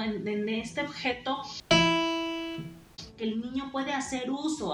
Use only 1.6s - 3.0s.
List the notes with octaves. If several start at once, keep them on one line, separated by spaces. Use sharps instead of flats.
E4